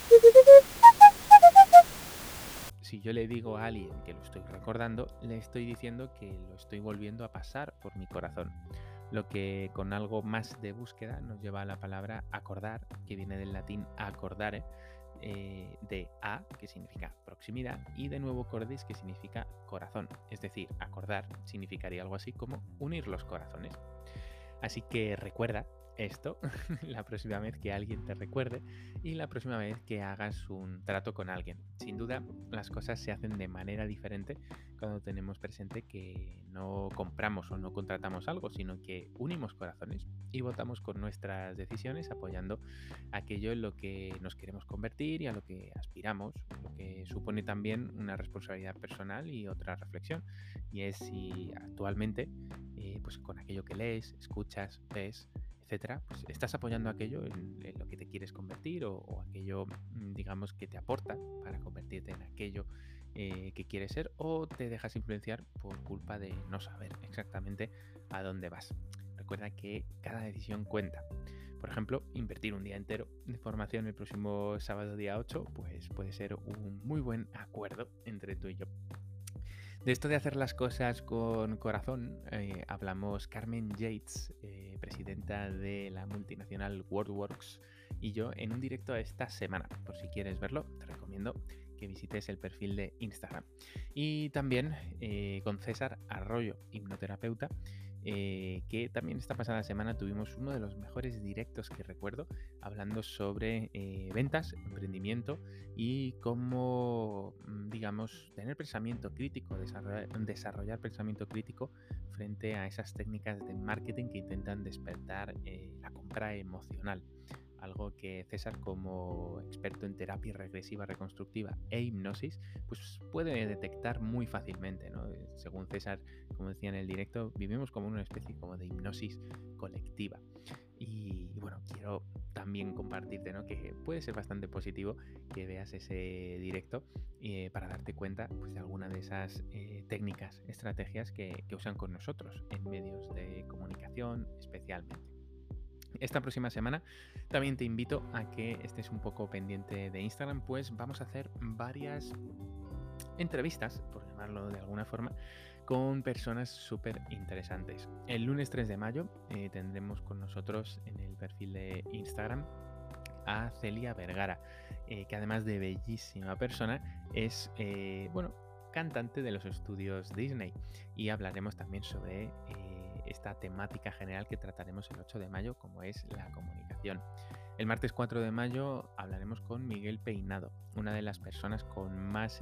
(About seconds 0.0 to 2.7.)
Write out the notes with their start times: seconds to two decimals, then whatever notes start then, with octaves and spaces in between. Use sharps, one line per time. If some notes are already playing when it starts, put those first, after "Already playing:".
0.11 A#4
0.23 A#4
0.35 C5
0.47 C#5
0.83 A#5
1.01 G#5
1.31 G#5
1.43 F5
1.56 G5
1.73 F5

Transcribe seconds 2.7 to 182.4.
Si yo le digo a alguien que lo estoy recordando, le estoy diciendo que lo estoy volviendo a pasar por mi corazón. Lo que con algo más de búsqueda nos lleva a la palabra acordar, que viene del latín acordare, eh, de a, que significa proximidad, y de nuevo cordis, que significa corazón. Es decir, acordar significaría algo así como unir los corazones. Así que recuerda esto la próxima vez que alguien te recuerde y la próxima vez que hagas un trato con alguien. Sin duda, las cosas se hacen de manera diferente cuando tenemos presente que no compramos o no contratamos algo, sino que unimos corazones y votamos con nuestras decisiones apoyando aquello en lo que nos queremos convertir y a lo que aspiramos, lo que supone también una responsabilidad personal y otra reflexión. Y es si actualmente, eh, pues con aquello que lees, escuchas, ves, etcétera, pues estás apoyando aquello en, lo que te quieres convertir o, aquello, mm, digamos, que te aporta para convertirte en aquello eh, que quieres ser o te dejas influenciar por culpa de no saber exactamente a dónde vas. Recuerda que cada decisión cuenta. Por ejemplo, invertir un día entero de formación el próximo sábado día 8, pues puede ser un muy buen acuerdo entre tú y yo. De esto de hacer las cosas con corazón, eh, hablamos Carmen Yates, eh, presidenta de la multinacional WordWorks, y yo en un directo esta semana. Por si quieres verlo, te recomiendo que visites el perfil de Instagram. Y también eh, con César Arroyo, hipnoterapeuta, eh, que también esta pasada semana tuvimos uno de los mejores directos que recuerdo, hablando sobre eh, ventas, emprendimiento y cómo, mm, digamos, tener pensamiento crítico, desarrollar, desarrollar pensamiento crítico frente a esas técnicas de marketing que intentan despertar la compra emocional algo que César como experto en terapia regresiva reconstructiva e hipnosis, pues puede detectar muy fácilmente, ¿no? Eh, según César, como decía en el directo, vivimos como una especie como de hipnosis colectiva. Y, bueno, quiero también compartirte ¿no? que puede ser bastante positivo que veas ese directo eh, para darte cuenta pues, de alguna de esas eh, técnicas, estrategias que usan con nosotros en medios de comunicación especialmente. Esta próxima semana también te invito a que estés un poco pendiente de Instagram, pues vamos a hacer varias entrevistas, por llamarlo de alguna forma, con personas súper interesantes. El lunes 3 de mayo eh, tendremos con nosotros en el perfil de Instagram a Celia Vergara, eh, que además de bellísima persona, es, eh, bueno, cantante de los estudios Disney. Y hablaremos también sobre esta temática general que trataremos el 8 de mayo, como es la comunicación. El martes 4 de mayo hablaremos con Miguel Peinado, una de las personas con más